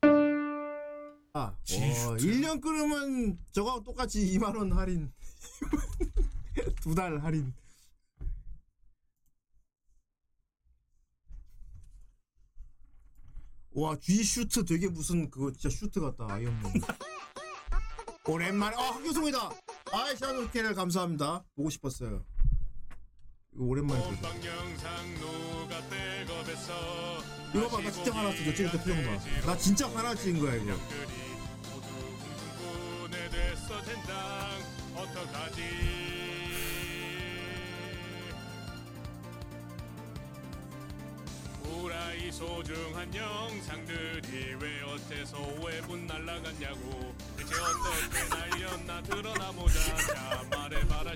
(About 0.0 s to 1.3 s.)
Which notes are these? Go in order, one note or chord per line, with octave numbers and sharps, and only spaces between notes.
D4